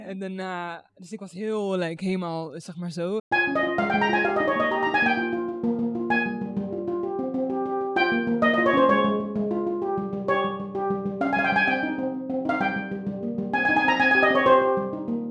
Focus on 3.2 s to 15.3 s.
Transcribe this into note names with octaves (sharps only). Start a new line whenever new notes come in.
F4 G#5
C#4
D#5
F4
G#3 F5
G5
G#3
A#5
F4 G#5
G4 F5
D#5
D#4
C#5
A#3 D#5
G4 A#5
A#5
D#4
G#5
A#3 G5
F4
F4
F4
A#3
A#3
F4
A#3 G#5
G3
G3
G3
F4
F4
G4
C4
C4
G4
G4
G4
F4 G5
A#3
A#3
A#3 D#5
D#5
F4
C#5
C#4 C5
G#3 C#5
G#3
G#3
G#3
F4
F4
G4
G3
G3
G4 C#5
G3
G3
G4
G3
G3
C#4 F5
G#5
G3 F5
G5
G3 G#5
C4 G5
D#4
C4
C4
C4
D#4 F5
G3 G5
G3
G3
G3
A#3
G3
C4 G#5
G#5
D#4
G#5
C4 A#5
C4 G#5
G#5
G4
D#5
C4 C#5
G4 C5
G4
G3
D#4
A#3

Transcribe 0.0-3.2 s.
En daarna, dus ik was heel, like, helemaal, zeg maar zo.